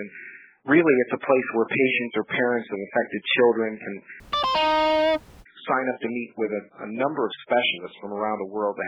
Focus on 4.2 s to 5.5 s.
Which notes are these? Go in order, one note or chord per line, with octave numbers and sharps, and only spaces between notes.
D5
C5
D#4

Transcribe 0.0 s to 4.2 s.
And really, it's a place where patients or parents of affected children can